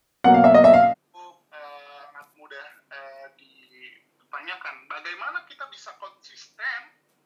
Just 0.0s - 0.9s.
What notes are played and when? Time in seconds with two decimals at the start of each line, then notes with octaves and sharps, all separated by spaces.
0.24 B2 F#3 A#3 F#5
0.34 F5
0.44 E5
0.54 D#5
0.64 E5
0.73 F5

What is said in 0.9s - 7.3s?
uh, mudah uh, ditanyakan. Bagaimana kita bisa konsisten